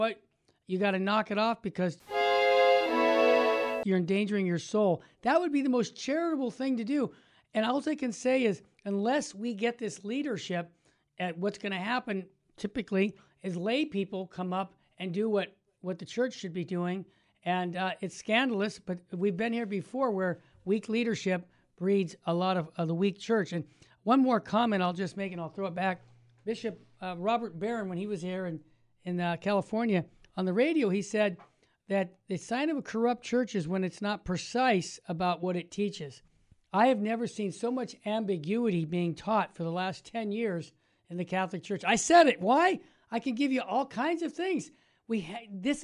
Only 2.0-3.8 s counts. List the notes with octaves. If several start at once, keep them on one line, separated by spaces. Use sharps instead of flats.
G#4 C5 F5
B3 E4 A4 C#5 E5